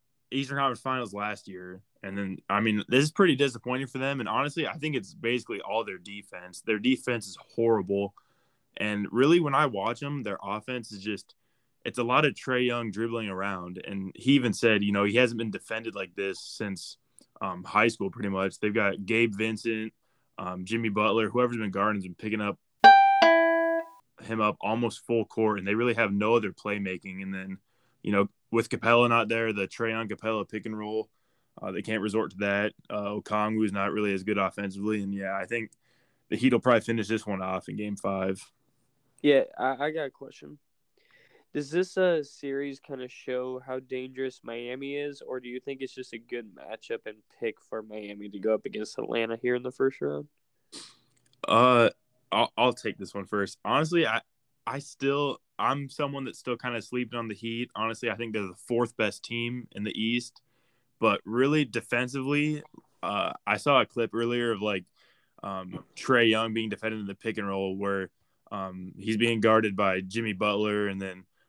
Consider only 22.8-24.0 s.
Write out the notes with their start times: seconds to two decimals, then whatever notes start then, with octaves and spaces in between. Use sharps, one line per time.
22.84 G5
23.22 E4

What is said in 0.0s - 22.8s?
Eastern Conference Finals last year. And then, I mean, this is pretty disappointing for them. And honestly, I think it's basically all their defense. Their defense is horrible. And really, when I watch them, their offense is just, it's a lot of Trae Young dribbling around. And he even said, you know, he hasn't been defended like this since um, high school pretty much. They've got Gabe Vincent, um, Jimmy Butler, whoever's been guarding has picking up